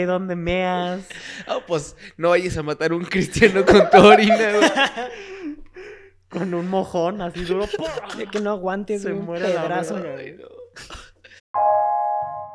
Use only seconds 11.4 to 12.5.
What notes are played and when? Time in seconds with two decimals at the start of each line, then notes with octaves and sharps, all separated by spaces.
11.54 D#5 F5 G#5 C6